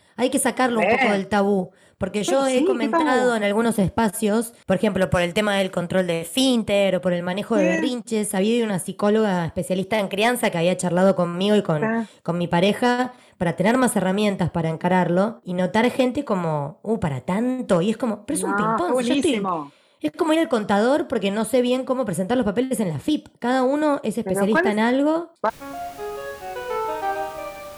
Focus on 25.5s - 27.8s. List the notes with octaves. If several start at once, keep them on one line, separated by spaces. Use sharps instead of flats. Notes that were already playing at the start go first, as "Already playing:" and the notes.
C#4
F5
G#4
C#5
F#4
B4
A4
D#4
G4
D#4
D5
D5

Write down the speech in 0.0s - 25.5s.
Hay que sacarlo un Eh. poco del tabú, porque yo Sí, he ¿qué comentado en algunos espacios, por ejemplo, por el tema del control de finter o por el manejo de berrinches, había una psicóloga especialista en crianza que había charlado conmigo y con, Ah. con mi pareja para tener más herramientas para encararlo y notar gente como, uh, para tanto, y es como, pero es un No, ping-pong, es como ir al contador porque no sé bien cómo presentar los papeles en la FIP. Cada uno es especialista ¿cuál en es? algo.